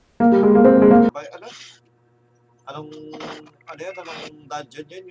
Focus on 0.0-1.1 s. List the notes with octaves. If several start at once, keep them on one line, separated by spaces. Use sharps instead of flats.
A#3
G3
G#3
A#3
C4
G#3
A#3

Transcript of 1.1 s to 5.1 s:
ano? Anong, ano yun, anong dungeon yun,